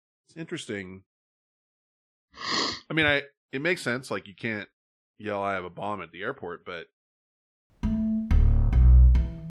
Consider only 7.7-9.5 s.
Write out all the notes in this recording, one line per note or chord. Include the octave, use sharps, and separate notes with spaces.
A3
D1
B1
E3